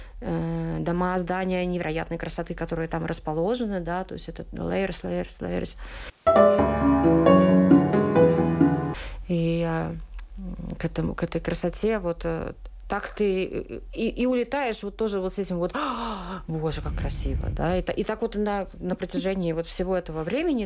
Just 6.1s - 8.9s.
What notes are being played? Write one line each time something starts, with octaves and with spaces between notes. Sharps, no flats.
E5
G#3 D5
D2
C#3
E3
F#2 C#5
F#2
D3
G#3
E2 B4
E2
D3